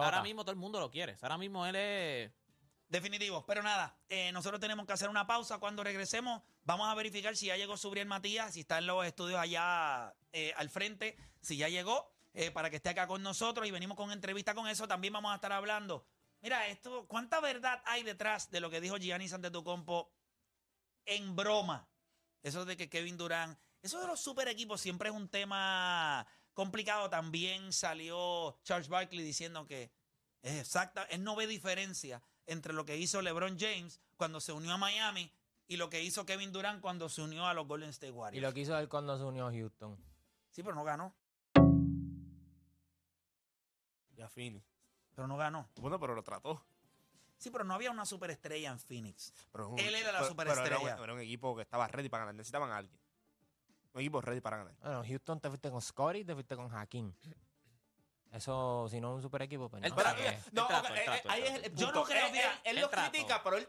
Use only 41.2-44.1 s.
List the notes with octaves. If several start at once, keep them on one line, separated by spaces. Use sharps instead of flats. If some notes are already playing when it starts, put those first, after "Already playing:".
E2 C3 E3 F#3 C#4